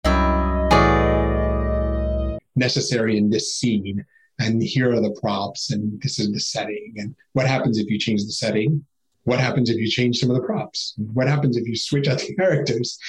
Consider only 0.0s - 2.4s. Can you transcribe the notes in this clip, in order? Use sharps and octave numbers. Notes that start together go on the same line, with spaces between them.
C2 F#2 E4 D#5 G5
A2 E3 F#4 G#4 D5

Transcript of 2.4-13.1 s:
necessary in this scene, and here are the props, and this is the setting. And what happens if you change the setting? What happens if you change some of the props? What happens if you switch out the characters?